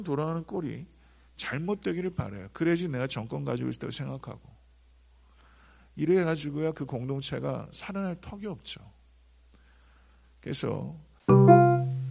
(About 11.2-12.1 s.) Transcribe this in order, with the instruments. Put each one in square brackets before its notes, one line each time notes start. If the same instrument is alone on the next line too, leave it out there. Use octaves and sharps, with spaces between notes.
[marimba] C3 [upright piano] G3
[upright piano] F4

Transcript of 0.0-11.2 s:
돌아가는 꼴이 잘못되기를 바라요. 그래야지 내가 정권 가지고 있다고 생각하고. 이래 가지고야 그 공동체가 살아날 턱이 없죠. 그래서